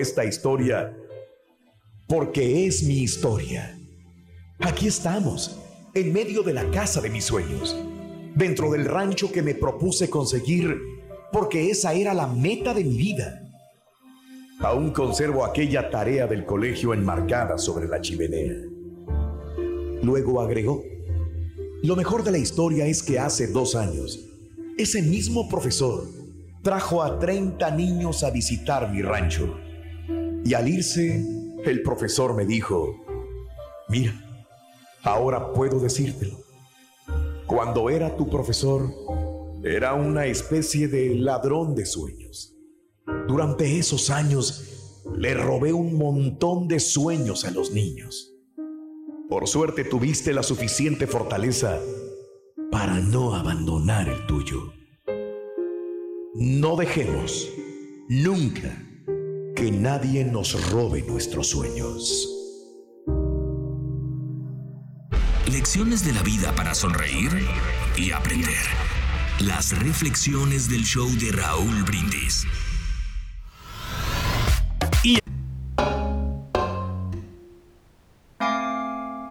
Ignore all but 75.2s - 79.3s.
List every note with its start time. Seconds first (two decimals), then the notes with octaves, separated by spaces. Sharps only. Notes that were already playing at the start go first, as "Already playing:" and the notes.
75.27 C2
75.78 C#2 G3 G#3 C4 C#4
76.55 F#2 C5
77.12 F4
78.40 A3 C4 F5 G#5 D6 C7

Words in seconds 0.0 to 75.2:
esta historia porque es mi historia. Aquí estamos, en medio de la casa de mis sueños, dentro del rancho que me propuse conseguir porque esa era la meta de mi vida. Aún conservo aquella tarea del colegio enmarcada sobre la chimenea. Luego agregó, lo mejor de la historia es que hace dos años, ese mismo profesor trajo a 30 niños a visitar mi rancho. Y al irse, el profesor me dijo, mira, ahora puedo decírtelo. Cuando era tu profesor, era una especie de ladrón de sueños. Durante esos años le robé un montón de sueños a los niños. Por suerte tuviste la suficiente fortaleza para no abandonar el tuyo. No dejemos nunca que nadie nos robe nuestros sueños. Lecciones de la vida para sonreír y aprender. Las reflexiones del show de Raúl Brindis. Y